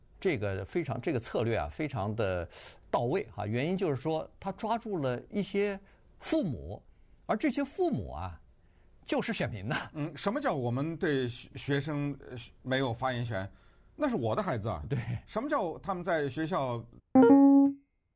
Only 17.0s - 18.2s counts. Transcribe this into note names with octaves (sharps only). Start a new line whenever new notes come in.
C4
A#4
C#4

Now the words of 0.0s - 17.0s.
这个非常这个策略啊，非常的到位哈。原因就是说，他抓住了一些父母，而这些父母啊，就是选民呐。嗯，什么叫我们对学生没有发言权？那是我的孩子啊。对。什么叫他们在学校